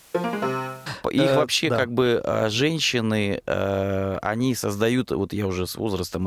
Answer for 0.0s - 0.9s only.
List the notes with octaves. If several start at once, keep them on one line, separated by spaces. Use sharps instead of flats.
F3
A#3
G#3
C3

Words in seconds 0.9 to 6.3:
Их э, вообще как бы а, женщины, э, они создают, вот я уже с возрастом